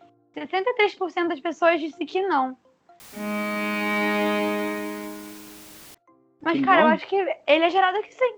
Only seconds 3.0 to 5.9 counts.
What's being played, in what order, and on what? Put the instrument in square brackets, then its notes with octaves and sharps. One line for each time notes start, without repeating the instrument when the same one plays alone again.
[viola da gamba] G#3 D#4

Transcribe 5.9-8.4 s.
Mas, cara, eu acho que ele é gerado que sim.